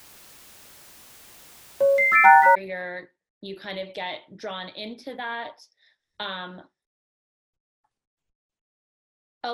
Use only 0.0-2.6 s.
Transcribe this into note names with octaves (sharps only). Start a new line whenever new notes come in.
C#5
C7
E6 A6 C7 D7
G5 A#5 F#6 A6
C#5 A#5 F#6 B6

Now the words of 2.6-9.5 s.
you're you kind of get drawn into that. Um, a